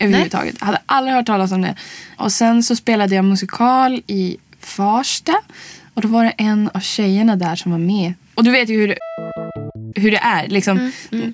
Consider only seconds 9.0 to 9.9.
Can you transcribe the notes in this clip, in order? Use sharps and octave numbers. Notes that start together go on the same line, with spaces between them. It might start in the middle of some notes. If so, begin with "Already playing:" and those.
Already playing: E5
E3 A3
E3 A3
A2 D3
A2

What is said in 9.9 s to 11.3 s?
hur det är liksom, Mm,